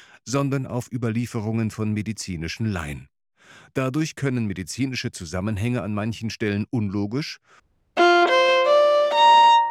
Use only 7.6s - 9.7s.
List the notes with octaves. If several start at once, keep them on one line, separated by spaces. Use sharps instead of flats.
F4
C5
D5
A#5